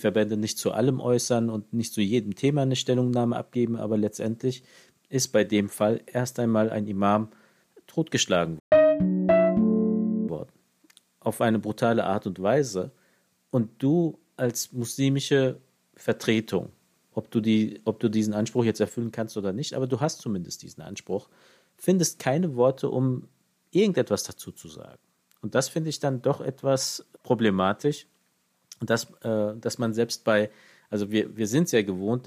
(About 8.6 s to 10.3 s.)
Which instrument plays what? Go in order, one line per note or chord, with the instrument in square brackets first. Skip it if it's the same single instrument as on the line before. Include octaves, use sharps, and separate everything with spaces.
[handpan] D4 [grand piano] D#5
[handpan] F#3
[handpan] F4 [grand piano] E5
[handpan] A3